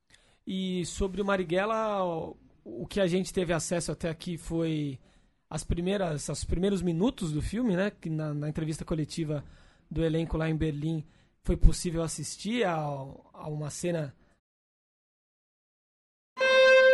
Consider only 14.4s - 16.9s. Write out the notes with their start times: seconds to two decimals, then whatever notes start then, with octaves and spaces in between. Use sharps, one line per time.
16.38 C5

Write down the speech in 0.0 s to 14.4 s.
E sobre o Marighella, o- que a gente teve acesso até aqui foi as primeiras, os primeiros minutos do filme, né? Que na, na entrevista coletiva do elenco lá em Berlim foi possível assistir a, a uma cena